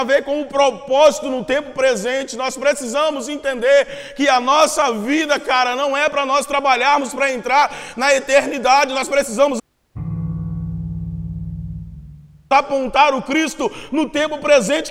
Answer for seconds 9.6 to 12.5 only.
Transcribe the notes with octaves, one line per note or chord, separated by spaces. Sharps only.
G#1 C#2 D3 E3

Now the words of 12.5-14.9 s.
apontar o Cristo no tempo presente